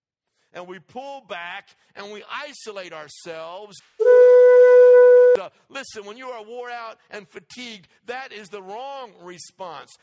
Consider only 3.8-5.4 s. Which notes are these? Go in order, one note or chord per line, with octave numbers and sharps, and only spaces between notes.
A4
B4